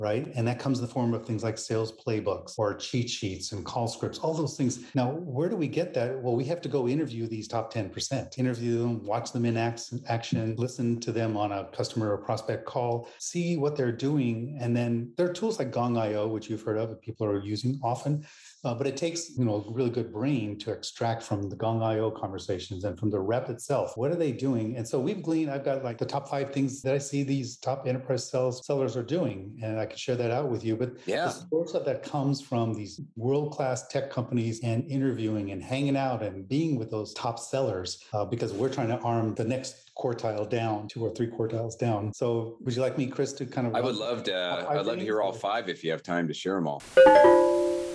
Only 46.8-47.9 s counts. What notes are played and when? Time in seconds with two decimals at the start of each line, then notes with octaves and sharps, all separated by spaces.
46.97 C5
47.06 D#4
47.15 D5
47.24 F4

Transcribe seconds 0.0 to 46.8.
Right, and that comes in the form of things like sales playbooks or cheat sheets and call scripts, all those things. Now, where do we get that? Well, we have to go interview these top 10%, interview them, watch them in action, listen to them on a customer or prospect call, see what they're doing. And then there are tools like Gong.io, which you've heard of, people are using often uh, but it takes you know a really good brain to extract from the Gong IO conversations and from the rep itself. What are they doing? And so we've gleaned. I've got like the top five things that I see these top enterprise sales sellers are doing, and I can share that out with you. But yeah. the source of that comes from these world class tech companies and interviewing and hanging out and being with those top sellers uh, because we're trying to arm the next quartile down, two or three quartiles down. So, would you like me, Chris, to kind of? I would love to. I'd love to hear all five if you have time to share them all.